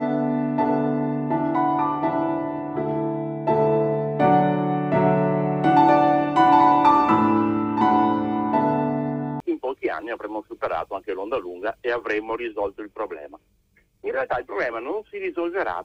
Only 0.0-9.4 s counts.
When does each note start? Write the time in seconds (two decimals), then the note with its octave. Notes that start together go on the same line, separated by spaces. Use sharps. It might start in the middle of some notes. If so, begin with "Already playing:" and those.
Already playing: D3 B3 D4 E5 A5
0.58 D3 B3 D4 E5 A5
1.30 E3 D4 E5 A5
1.54 F#5 B5
1.79 A5 D6
2.03 E3 D4 E5 A5
2.75 D3 A3 E4
3.47 D3 A3 E4 E5 A5
4.19 D3 F#3 D4 D5 F#5
4.92 D3 F#3 D4 E5
5.64 E3 D4 F#5
5.76 A5
5.88 D5 F#5
6.36 E3 D4 F#5 B5
6.52 A5
6.60 F#5 B5
6.85 A5 D6
7.08 A2 E3 D4 B5 E6
7.77 A5
7.81 A2 E3 D4 F#5 B5
8.53 D3 B3 D4 E5 A5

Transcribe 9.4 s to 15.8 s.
in pochi anni avremo superato anche l'onda lunga e avremo risolto il problema. In realtà il problema non si risolverà